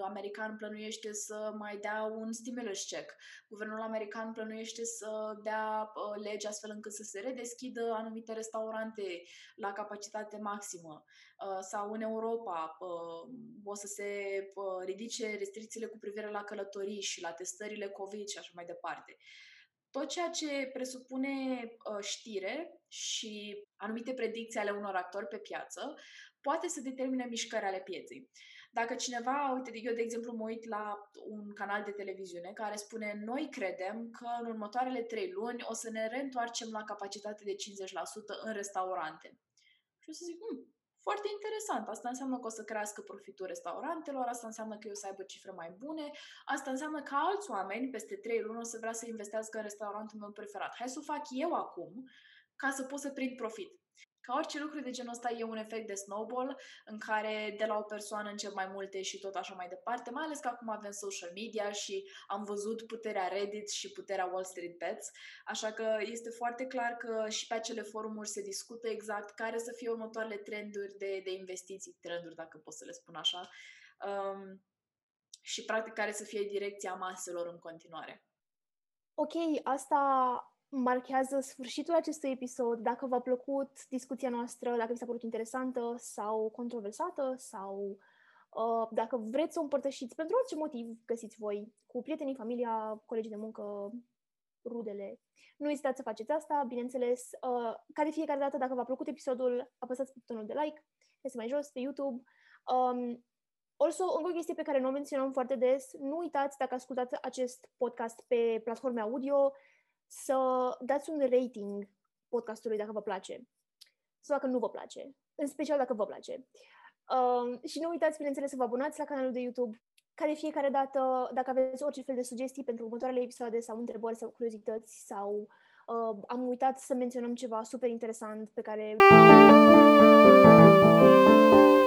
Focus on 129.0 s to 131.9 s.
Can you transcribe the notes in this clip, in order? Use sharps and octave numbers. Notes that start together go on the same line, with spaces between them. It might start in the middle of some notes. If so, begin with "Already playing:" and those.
Already playing: G4
E3 A3
A3 D4
A3 D4 D5
E4
A3 D4
A3 D4
G3 C4
E3 A3
E3
G3
E3 A3
G3 C4 C5
A3 D4
D4 G4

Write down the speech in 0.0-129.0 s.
american plănuiește să mai dea un stimulus check, guvernul american plănuiește să dea uh, legi astfel încât să se redeschidă anumite restaurante la capacitate maximă, uh, sau în Europa o să se ridice restricțiile cu privire la călătorii și la testările COVID și așa mai departe tot ceea ce presupune uh, știre și anumite predicții ale unor actori pe piață poate să determine mișcări ale pieței. Dacă cineva, uite, eu de exemplu mă uit la un canal de televiziune care spune noi credem că în următoarele trei luni o să ne reîntoarcem la capacitate de 50% în restaurante. Și o să zic, hm, foarte interesant. Asta înseamnă că o să crească profitul restaurantelor, asta înseamnă că eu să aibă cifre mai bune, asta înseamnă că alți oameni peste 3 luni o să vrea să investească în restaurantul meu preferat. Hai să o fac eu acum ca să pot să prind profit. Ca orice lucru de genul ăsta e un efect de snowball în care de la o persoană încep mai multe și tot așa mai departe, mai ales că acum avem social media și am văzut puterea Reddit și puterea Wall Street Bets, așa că este foarte clar că și pe acele forumuri se discută exact care să fie următoarele trenduri de, de investiții, trenduri dacă pot să le spun așa, um, și practic care să fie direcția maselor în continuare. Ok, asta marchează sfârșitul acestui episod. Dacă v-a plăcut discuția noastră, dacă vi s-a părut interesantă sau controversată sau uh, dacă vreți să o împărtășiți pentru orice motiv găsiți voi cu prietenii, familia, colegii de muncă, rudele. Nu ezitați să faceți asta, bineînțeles. Uh, ca de fiecare dată, dacă v-a plăcut episodul, apăsați butonul de like, este mai jos, pe YouTube. Um, Also, încă o chestie pe care nu o menționăm foarte des, nu uitați dacă ascultați acest podcast pe platforme audio, să dați un rating podcastului dacă vă place sau dacă nu vă place, în special dacă vă place. Uh, și nu uitați, bineînțeles, să vă abonați la canalul de YouTube, ca de fiecare dată, dacă aveți orice fel de sugestii pentru următoarele episoade sau întrebări sau curiozități sau uh, am uitat să menționăm ceva super interesant pe care